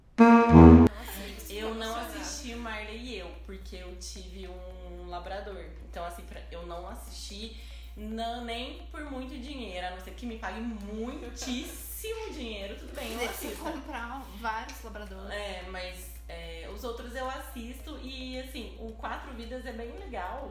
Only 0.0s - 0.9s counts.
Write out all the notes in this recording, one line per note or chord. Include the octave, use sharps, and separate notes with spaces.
A#3
E2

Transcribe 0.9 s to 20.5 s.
Não assisto. eu não assisti Marley e eu, porque eu tive um labrador. Então, assim, pra- eu não assisti não, nem por muito dinheiro, a não ser que me pague muitíssimo dinheiro, tudo bem, eu assisto. comprar vários labradores. É, mas é, os outros eu assisto e assim, o Quatro Vidas é bem legal.